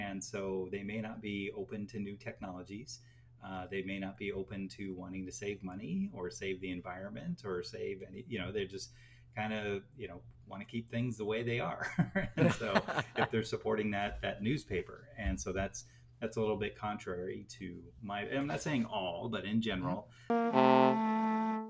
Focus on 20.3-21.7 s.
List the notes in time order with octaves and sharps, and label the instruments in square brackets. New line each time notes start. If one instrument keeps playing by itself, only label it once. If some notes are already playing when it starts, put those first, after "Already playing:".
Already playing: [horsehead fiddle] A#3
[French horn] C3 [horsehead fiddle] A3